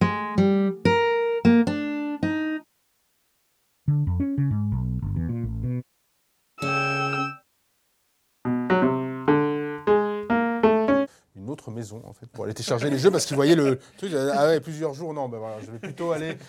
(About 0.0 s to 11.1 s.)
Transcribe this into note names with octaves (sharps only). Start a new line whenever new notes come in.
G#3
G3
A#4
A#3
D4
D#4
D3
F2
C#4
C#3
G#2
B1
G1
E2
A#2
A1
B2
C#3 C#4 G5 E6
B2
F#3
C3
D3
G#3
A#3
A3
C#4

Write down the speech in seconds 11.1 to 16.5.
une autre maison en fait pour aller télécharger les jeux parce qu'il voyait le truc. Ah ouais, plusieurs jours, non, ben voilà, je vais plutôt aller.